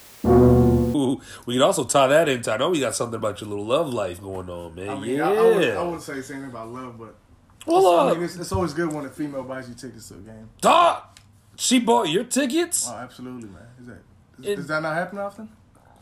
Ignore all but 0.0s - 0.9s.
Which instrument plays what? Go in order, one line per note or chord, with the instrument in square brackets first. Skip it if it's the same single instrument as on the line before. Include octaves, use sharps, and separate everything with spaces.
[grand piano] D#1 B2 F4 F#4